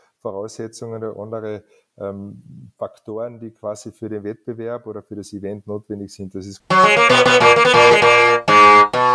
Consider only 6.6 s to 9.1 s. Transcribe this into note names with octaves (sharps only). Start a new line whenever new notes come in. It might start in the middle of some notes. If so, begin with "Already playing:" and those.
F#3
G#3
A#3
B2 B3
B2 B3
A#2 A#3
A#3
B3
A#2 A#3
G#3
A#2 A#3
G#2 G#3
B2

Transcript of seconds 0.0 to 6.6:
Voraussetzungen oder andere ähm, Faktoren, die quasi für den Wettbewerb oder für das Event notwendig sind, das ist